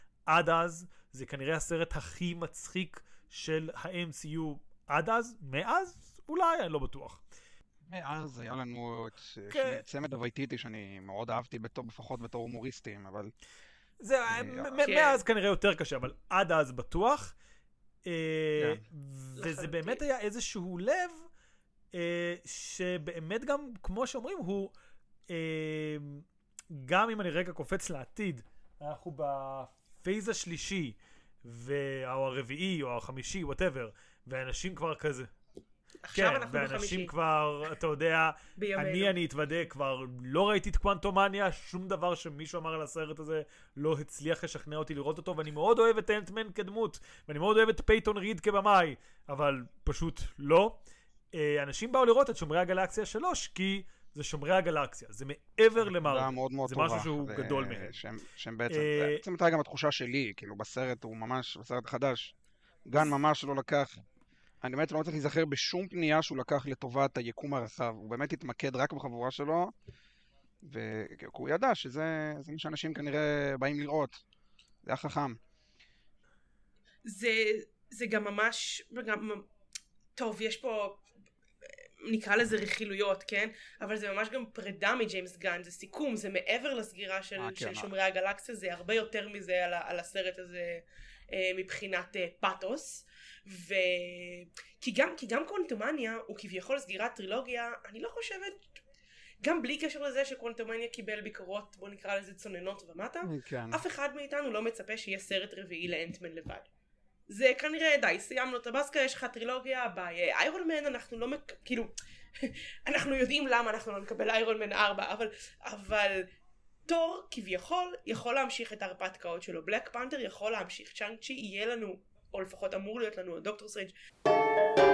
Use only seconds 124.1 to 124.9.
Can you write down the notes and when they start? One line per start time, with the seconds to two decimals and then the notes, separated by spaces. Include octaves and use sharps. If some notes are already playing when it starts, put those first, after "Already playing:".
124.26 G#4 A4 D#5 F5
124.57 D#5
124.77 G4 G#4 C#5 F5 B5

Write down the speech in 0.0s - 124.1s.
עד אז. זה כנראה הסרט הכי מצחיק של ה-MCU עד אז, מאז? אולי, אני לא בטוח. מאז היה לנו את כן. צמד הווייטיטי שאני מאוד אהבתי, בתור, לפחות בתור הומוריסטים, אבל זה, אה, מ- כן. מאז כנראה יותר קשה, אבל עד אז בטוח. אה, כן. וזה. באמת היה איזשהו לב, אה, שבאמת גם, כמו שאומרים, הוא, אה, גם אם אני רגע קופץ לעתיד, אנחנו ב phase השלישי, או הרביעי, או החמישי, whatever, ואנשים כבר כזה. עכשיו כן, אנחנו ואנשים בחמישי. כבר, אתה יודע. אני, אני אתוודה, כבר לא ראיתי את קוונטומניה, שום דבר שמישהו אמר על הסרט הזה לא הצליח לשכנע אותי לראות אותו, ואני מאוד אוהב את אנטמן כדמות, ואני מאוד אוהב את פייטון ריד כבמאי, אבל פשוט לא. אה, אנשים באו לראות את שומרי הגלקסיה 3, כי זה שומרי הגלקסיה, זה מעבר זה למארוול. היה מאוד מאוד זה טובה. משהו שהוא ו- גדול מהם. שהם, שהם בעצם, אה, זה בעצם הייתה גם התחושה שלי, כאילו בסרט הוא ממש, בסרט החדש, גן ממש לא לקח, אני באמת לא מצליח להיזכר בשום פנייה שהוא לקח לטובת היקום הרחב, הוא באמת התמקד רק בחבורה שלו, וכי הוא ידע שזה זה מה שאנשים כנראה באים לראות, זה היה חכם. זה, זה גם ממש, גם, טוב, יש פה, נקרא לזה רכילויות, כן? אבל זה ממש גם פרידה מג'יימס גן, זה סיכום, זה מעבר לסגירה של, אה, כן, של אה. שומרי הגלקסיה, זה הרבה יותר מזה על, על הסרט הזה אה, מבחינת אה, פאתוס. ו... כי גם, כי גם קוונטומניה הוא כביכול סגירת טרילוגיה, אני לא חושבת, גם בלי קשר לזה שקוונטומניה קיבל ביקורות, בוא נקרא לזה צוננות ומטה, כן. אף אחד מאיתנו לא מצפה שיהיה סרט רביעי לאנטמן לבד. זה כנראה די, סיימנו את העסקה, יש לך טרילוגיה, ביי. איירון מן אנחנו לא, מק... כאילו, אנחנו יודעים למה אנחנו לא נקבל איירון מן 4, אבל, אבל תור כביכול יכול להמשיך את ההרפתקאות שלו, בלק פנתר יכול להמשיך, שאנג צ'י יהיה לנו, או לפחות אמור להיות לנו, דוקטור סטרנג',